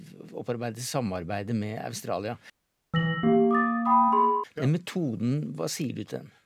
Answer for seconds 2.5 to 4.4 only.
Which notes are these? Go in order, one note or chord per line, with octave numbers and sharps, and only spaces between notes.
E3 E6 A#6 F#7
A#3 G4
D6 D#6 A6
G5 B5 D#6
G#4 B5 C6